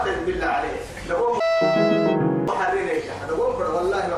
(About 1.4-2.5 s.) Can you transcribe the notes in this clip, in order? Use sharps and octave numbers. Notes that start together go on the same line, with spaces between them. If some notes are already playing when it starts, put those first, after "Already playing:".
Already playing: E5
D#3 F#3
E3 G#3
E3 G#3
D#3 F#3
C#3 E3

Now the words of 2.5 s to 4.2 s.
محرين يشح دقوم فرد. والله